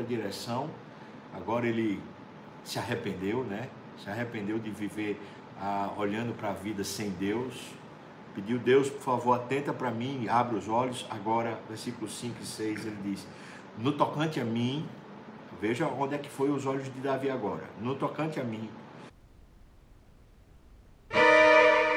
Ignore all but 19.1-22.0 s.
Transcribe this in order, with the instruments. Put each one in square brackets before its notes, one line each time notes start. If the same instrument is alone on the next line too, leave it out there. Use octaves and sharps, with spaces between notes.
[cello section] D#4 A#4 B4 D5 D#5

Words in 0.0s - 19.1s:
direção. Agora ele se arrependeu, né? Se arrependeu de viver ah, olhando para a vida sem Deus. Pediu Deus, por favor, atenta para mim, abre os olhos. Agora, versículos 5 e 6, ele diz: No tocante a mim, veja onde é que foi os olhos de Davi agora. No tocante a mim,